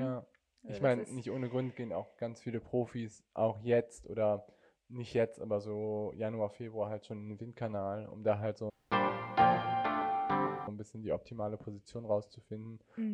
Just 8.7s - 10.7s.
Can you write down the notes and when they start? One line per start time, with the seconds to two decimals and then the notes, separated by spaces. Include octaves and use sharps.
8.92 A#2 G3 D4 G4 C5
9.37 A#2 F3 A#3 F4 G5
9.84 A3 D4 F4
10.30 D3 G3 C4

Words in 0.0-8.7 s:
Ja. Also ich meine, nicht ohne Grund gehen auch ganz viele Profis auch jetzt oder nicht jetzt, aber so Januar, Februar halt schon in den Windkanal, um da halt so